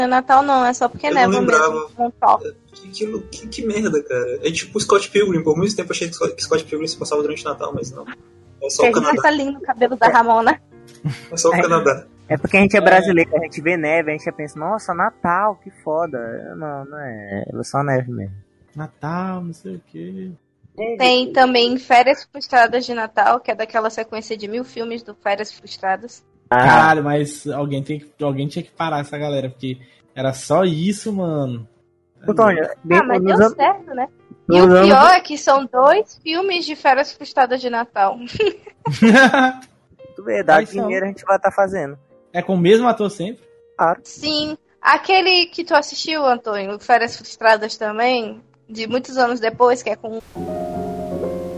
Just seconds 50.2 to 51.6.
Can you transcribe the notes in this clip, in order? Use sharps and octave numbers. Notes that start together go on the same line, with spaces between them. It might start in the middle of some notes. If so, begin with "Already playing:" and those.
F2 C#3 F#3 F#5
D#5
F5
D#5
F2 C#3 F#3 F5
F5
D#5
F2 C#3 F#3 C#5
C5